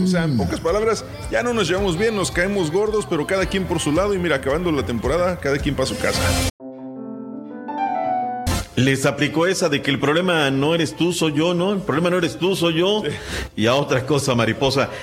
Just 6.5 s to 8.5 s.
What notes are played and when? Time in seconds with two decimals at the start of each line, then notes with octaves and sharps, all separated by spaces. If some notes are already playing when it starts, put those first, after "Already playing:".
6.60 C3
6.78 C3
6.96 A3
7.14 A3
7.32 D4
7.50 B3
7.68 D4 A5
7.78 G5
7.86 D4 F#5
7.95 E5
8.04 B2 F#5
8.22 B3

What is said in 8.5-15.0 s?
Les aplicó esa de que el problema no eres tú, soy yo, ¿no? El problema no eres tú, soy yo. Sí. Y a otra cosa, mariposa.